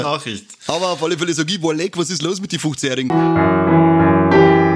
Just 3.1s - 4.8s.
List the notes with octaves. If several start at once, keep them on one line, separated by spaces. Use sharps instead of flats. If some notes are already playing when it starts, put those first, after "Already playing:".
Already playing: E3 F#4
F#2
E3
F#2
E3 G4